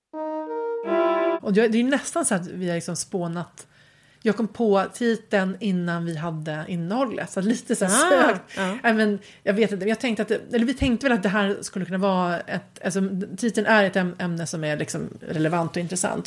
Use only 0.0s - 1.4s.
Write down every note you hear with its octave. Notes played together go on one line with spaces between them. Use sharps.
D#4
A#4
G3 E4 F4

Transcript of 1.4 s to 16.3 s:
Och det, det är nästan så att vi har liksom spånat. Jag kom på titeln innan vi hade innehållet. Så lite så här Ah, ja. Men jag vet inte, jag tänkte att det, eller vi tänkte väl att det här skulle kunna vara ett, alltså titeln är ett äm- ämne som är liksom relevant och intressant.